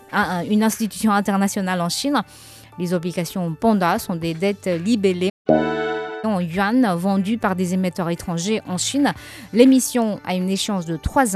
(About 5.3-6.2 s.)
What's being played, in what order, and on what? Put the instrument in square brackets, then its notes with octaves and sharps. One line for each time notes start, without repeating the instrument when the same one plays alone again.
[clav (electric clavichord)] D#2 [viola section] E4 A4 F#5